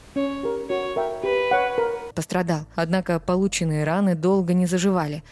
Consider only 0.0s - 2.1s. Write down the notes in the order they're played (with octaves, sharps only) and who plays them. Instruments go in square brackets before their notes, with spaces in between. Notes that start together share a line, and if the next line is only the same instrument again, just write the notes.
[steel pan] C#4 [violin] C#5
[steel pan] G4 A#4
[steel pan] F#4 [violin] C#5
[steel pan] A#4 E5 G5
[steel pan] G4 [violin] B4
[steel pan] C#5 F#5
A#4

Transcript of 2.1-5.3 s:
пострадал. Однако полученные раны долго не заживали.